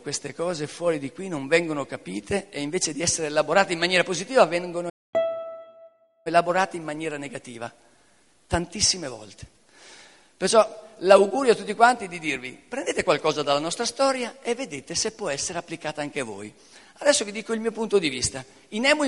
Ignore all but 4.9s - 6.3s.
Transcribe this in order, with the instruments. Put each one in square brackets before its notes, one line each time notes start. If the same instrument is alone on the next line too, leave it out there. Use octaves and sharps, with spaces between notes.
[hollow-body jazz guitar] E5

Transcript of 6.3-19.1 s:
elaborate in maniera negativa? Tantissime volte. Perciò l'augurio a tutti quanti di dirvi prendete qualcosa dalla nostra storia e vedete se può essere applicata anche a voi. Adesso vi dico il mio punto di vista. I Nemui